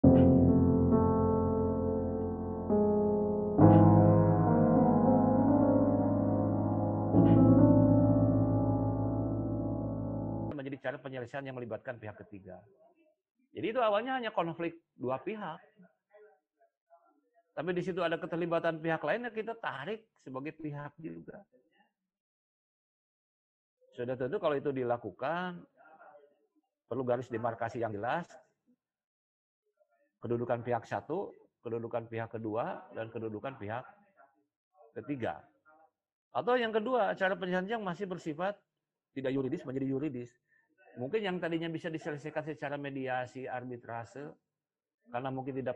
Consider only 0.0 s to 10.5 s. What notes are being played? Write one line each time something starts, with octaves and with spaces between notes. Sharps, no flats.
F#1 F2 C3 B3
A3
A3
G#3
G#1 G#2 E3
A#3
B3
C4
C#4
D4
C#4
A#1 A2 E3 C#4
C4
C#4
D4